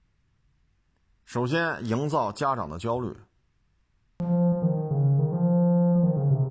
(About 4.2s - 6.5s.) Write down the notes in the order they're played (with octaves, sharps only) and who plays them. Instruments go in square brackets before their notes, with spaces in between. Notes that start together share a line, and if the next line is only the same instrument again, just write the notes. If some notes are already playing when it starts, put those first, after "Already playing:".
Already playing: [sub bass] F3
F3
D#3
C#3
D#3
F3
F3
D#3
C#3
C3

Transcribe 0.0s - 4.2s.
首先，营造家长的焦虑，